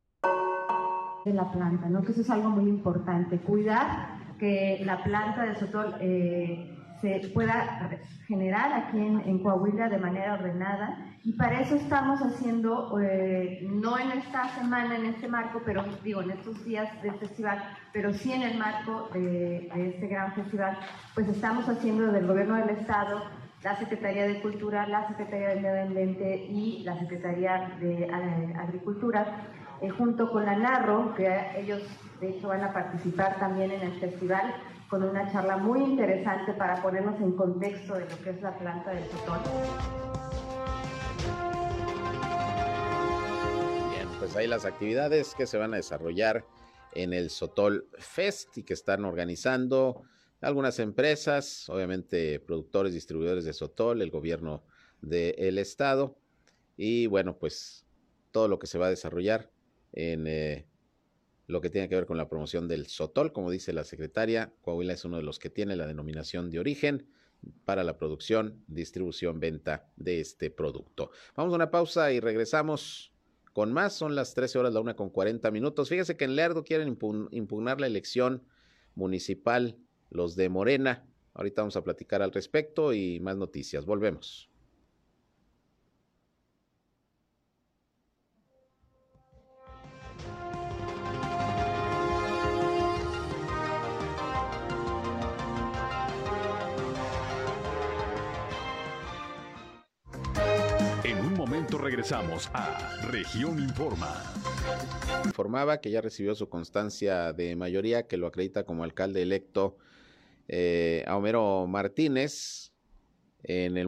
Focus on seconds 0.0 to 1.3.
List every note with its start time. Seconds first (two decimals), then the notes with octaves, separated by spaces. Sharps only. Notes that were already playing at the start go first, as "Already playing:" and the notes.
0.24 F#4 C#5 A#5 C#6
0.69 A#5 C#6